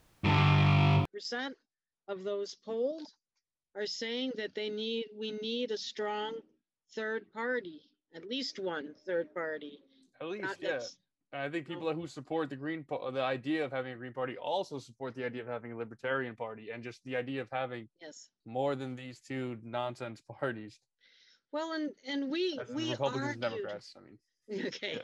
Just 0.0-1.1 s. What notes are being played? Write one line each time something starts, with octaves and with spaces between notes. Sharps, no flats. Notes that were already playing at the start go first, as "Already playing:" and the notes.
G2 D3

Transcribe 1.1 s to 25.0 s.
percent of those polled are saying that they need we need a strong third party, at least one third party. At least, yeah. I think people who support the Green, the idea of having a Green Party, also support the idea of having a Libertarian Party, and just the idea of having yes more than these two nonsense parties. Well, and and we That's we Republicans argued, and Democrats. I mean, Okay,